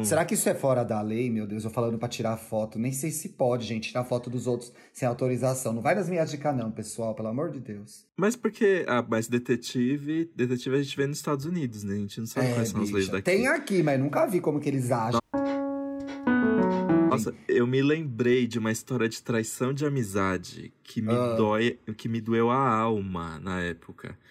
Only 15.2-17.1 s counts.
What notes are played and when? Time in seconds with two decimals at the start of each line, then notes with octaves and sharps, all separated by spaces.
15.34 C#4
16.27 B3
16.42 A3
16.58 F#3
16.89 E3